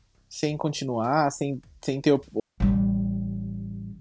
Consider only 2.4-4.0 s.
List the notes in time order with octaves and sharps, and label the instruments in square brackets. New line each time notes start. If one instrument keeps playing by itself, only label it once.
[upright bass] A1 G3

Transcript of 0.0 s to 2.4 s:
sem continuar, sem, sem ter